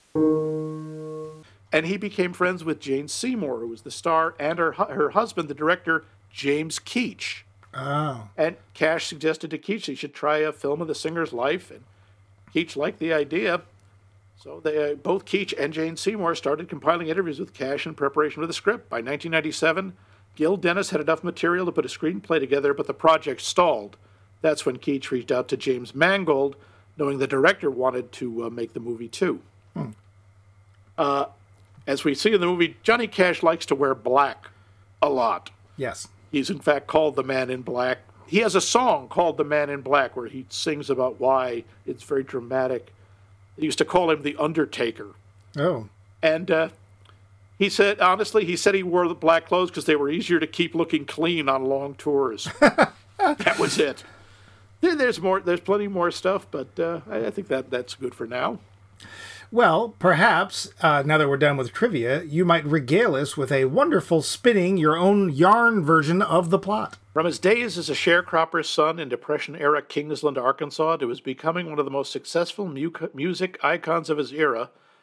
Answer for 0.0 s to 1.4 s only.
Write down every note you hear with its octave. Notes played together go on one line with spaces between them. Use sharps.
D#3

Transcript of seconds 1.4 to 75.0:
And he became friends with Jane Seymour, who was the star, and her, her husband, the director, James Keach. Oh. And Cash suggested to Keach he should try a film of the singer's life, and Keach liked the idea. So they, uh, both Keach and Jane Seymour started compiling interviews with Cash in preparation for the script. By 1997, Gil Dennis had enough material to put a screenplay together, but the project stalled. That's when Keach reached out to James Mangold, knowing the director wanted to uh, make the movie too. Uh, as we see in the movie, Johnny Cash likes to wear black a lot. Yes. He's in fact called the Man in Black. He has a song called The Man in Black where he sings about why it's very dramatic. They used to call him the Undertaker. Oh. And uh, he said, honestly, he said he wore the black clothes because they were easier to keep looking clean on long tours. that was it. There, there's more. There's plenty more stuff, but uh, I, I think that that's good for now. Well, perhaps, uh, now that we're done with trivia, you might regale us with a wonderful spinning your own yarn version of the plot. From his days as a sharecropper's son in Depression era Kingsland, Arkansas, to his becoming one of the most successful mu- music icons of his era,